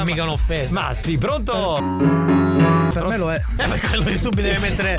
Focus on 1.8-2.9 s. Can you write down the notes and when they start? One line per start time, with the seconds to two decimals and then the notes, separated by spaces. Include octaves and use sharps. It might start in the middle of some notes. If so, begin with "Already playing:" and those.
Already playing: F#2 A#5
2.00 C#3 E3
2.28 F#2
2.55 C#3 E3